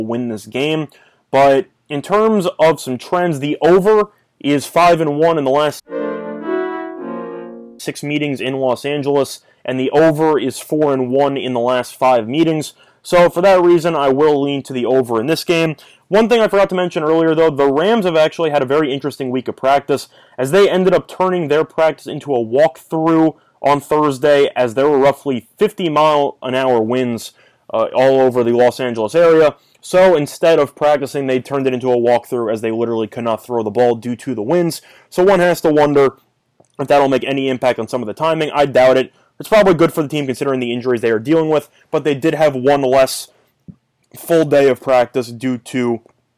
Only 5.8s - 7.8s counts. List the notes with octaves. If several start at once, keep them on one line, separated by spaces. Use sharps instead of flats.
F3 A3 D4 A#4 C5
E4 F#4
F3 A#3 C#4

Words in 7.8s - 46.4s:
six meetings in Los Angeles, and the over is four and one in the last five meetings. So for that reason, I will lean to the over in this game. One thing I forgot to mention earlier, though, the Rams have actually had a very interesting week of practice as they ended up turning their practice into a walkthrough on Thursday as there were roughly 50 mile an hour winds uh, all over the Los Angeles area. So instead of practicing, they turned it into a walkthrough as they literally could not throw the ball due to the winds. So one has to wonder if that'll make any impact on some of the timing. I doubt it. It's probably good for the team considering the injuries they are dealing with, but they did have one less full day of practice due to